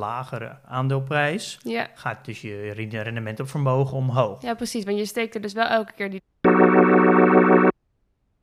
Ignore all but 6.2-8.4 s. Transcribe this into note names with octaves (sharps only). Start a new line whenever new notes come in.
F#3 B3 D#4 F#4 G4 A4